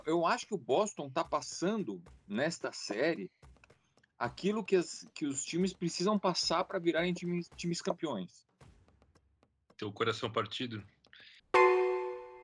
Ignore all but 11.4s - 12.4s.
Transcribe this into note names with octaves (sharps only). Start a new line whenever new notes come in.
F#4 B4 A5 C6 C7 D#7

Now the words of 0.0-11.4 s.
Eu acho que o Boston tá passando nesta série aquilo que, as- que os times precisam passar para virarem times, times campeões. Teu coração partido.